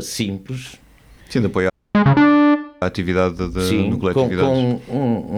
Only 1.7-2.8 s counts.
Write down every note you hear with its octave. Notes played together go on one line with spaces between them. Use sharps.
G#3
C#3
D4